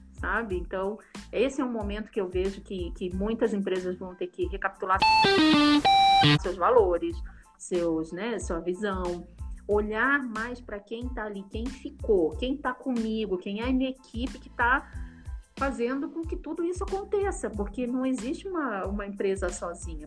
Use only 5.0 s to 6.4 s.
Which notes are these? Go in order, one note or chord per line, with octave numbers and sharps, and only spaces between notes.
A5
G4
D#4
D4
G5
D3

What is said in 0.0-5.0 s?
sabe? Então, esse é um momento que eu vejo que, que muitas empresas vão ter que recapitular